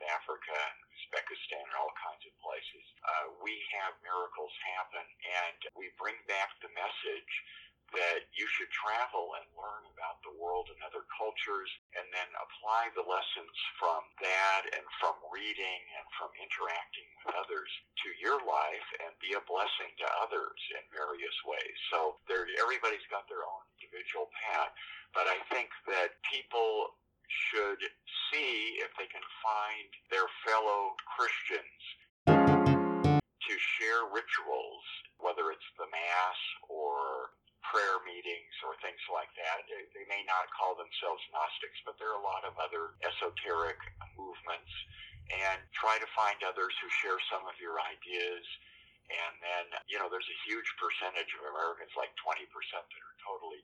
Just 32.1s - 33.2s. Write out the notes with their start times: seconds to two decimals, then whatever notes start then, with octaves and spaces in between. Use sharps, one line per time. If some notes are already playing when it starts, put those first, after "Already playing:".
32.27 D#3 F3 G#3 C#4 F4
32.47 D3
32.66 C#3
33.04 D3